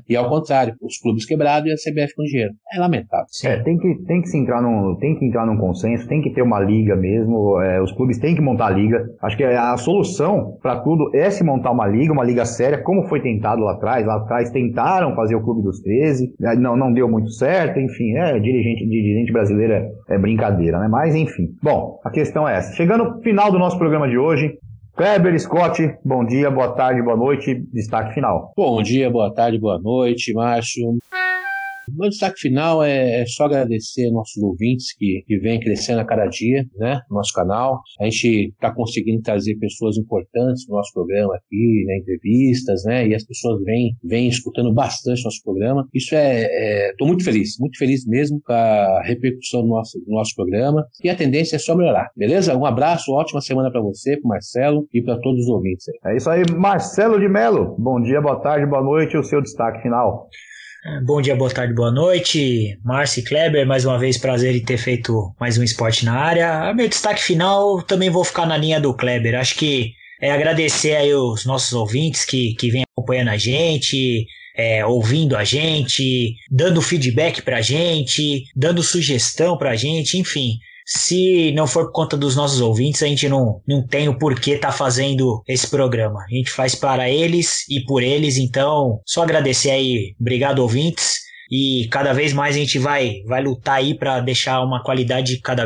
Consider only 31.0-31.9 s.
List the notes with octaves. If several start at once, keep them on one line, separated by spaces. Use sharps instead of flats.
F#4
G5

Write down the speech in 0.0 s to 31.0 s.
E ao contrário, os clubes quebrados e a CBF com dinheiro. É lamentável. É, tem que, tem que se entrar num, tem que entrar num consenso, tem que ter uma liga mesmo, é, os clubes têm que montar a liga. Acho que a solução para tudo é se montar uma liga, uma liga séria, como foi tentado lá atrás. Lá atrás tentaram fazer o Clube dos 13, né, não, não deu muito certo, enfim, é, dirigente, dirigente brasileiro é, é brincadeira, né? Mas enfim. Bom, a questão é essa. Chegando ao final do nosso programa de hoje, Kleber Scott, bom dia, boa tarde, boa noite, destaque final. Bom dia, boa tarde, boa noite, Márcio.